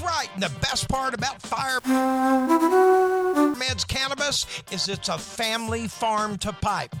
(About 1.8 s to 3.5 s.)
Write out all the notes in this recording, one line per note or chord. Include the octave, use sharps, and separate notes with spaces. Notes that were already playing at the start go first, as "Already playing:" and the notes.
C4
E4
E4
F#4
D4